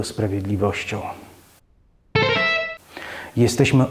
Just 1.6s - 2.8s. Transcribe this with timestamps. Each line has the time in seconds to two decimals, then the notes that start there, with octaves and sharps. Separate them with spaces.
2.16 A4
2.22 C5
2.29 A#4
2.36 E5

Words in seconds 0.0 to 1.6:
sprawiedliwością.